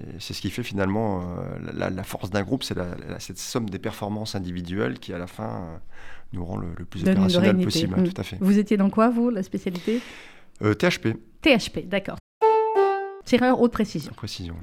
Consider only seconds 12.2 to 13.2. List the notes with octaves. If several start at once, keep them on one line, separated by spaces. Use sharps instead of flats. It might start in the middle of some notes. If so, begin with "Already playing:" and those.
A4
G4